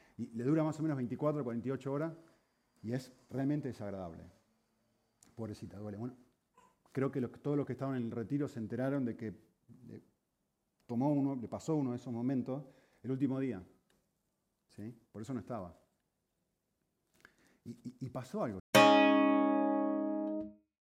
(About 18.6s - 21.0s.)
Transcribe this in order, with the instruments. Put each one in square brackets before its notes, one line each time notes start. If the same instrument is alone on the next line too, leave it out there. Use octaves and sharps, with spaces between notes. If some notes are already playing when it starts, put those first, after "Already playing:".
[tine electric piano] G#3 D#4 D#5 [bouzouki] C#4